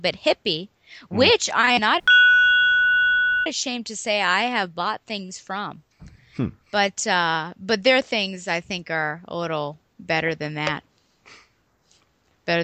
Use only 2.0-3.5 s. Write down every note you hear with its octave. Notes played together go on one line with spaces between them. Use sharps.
F#6 F7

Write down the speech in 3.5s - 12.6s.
ashamed to say I have bought things from. But uh, but their things I think are a little better than that, better